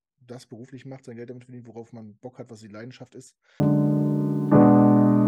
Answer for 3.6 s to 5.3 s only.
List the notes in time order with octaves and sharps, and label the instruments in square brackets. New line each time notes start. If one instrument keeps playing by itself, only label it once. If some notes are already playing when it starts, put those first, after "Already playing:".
Already playing: [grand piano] F#2 D3 G#3
B2 G#3 D4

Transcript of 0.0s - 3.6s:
das beruflich macht, sein Geld damit verdient, worauf man Bock hat, was die Leidenschaft ist.